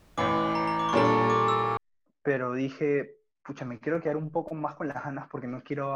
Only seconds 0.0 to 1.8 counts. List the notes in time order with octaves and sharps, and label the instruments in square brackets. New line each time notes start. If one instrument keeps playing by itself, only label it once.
[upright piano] A1 A2 E3 [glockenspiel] D6
[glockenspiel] A#5
A#5
D6
C#6
[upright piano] A#2 G3 D4 A4 [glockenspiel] A#5
[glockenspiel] C#6
D6
E6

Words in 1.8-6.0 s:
pero dije, pucha, me quiero quedar un poco más con las ganas porque no quiero